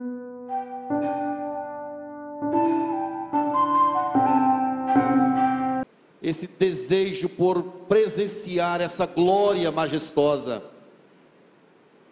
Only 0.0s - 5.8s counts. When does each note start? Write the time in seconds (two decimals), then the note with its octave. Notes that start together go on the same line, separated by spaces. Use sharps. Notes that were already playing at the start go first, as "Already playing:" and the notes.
Already playing: B3
0.49 G5
0.90 D4 G5
2.42 D4
2.53 E4 A5
2.88 A5
2.93 G5
3.33 D4 A5
3.54 C6
3.74 C6
3.95 F#5
4.15 C4 G5
4.26 A5
4.38 G5
4.88 G5
4.96 C4 F#5
5.36 G5